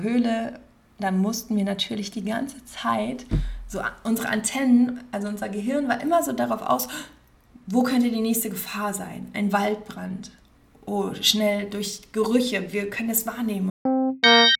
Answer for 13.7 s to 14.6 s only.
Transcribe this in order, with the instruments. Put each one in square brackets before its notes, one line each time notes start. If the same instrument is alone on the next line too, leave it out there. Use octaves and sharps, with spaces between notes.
[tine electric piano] C4
[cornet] A#3 [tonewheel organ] G6 A#6 [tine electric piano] C#7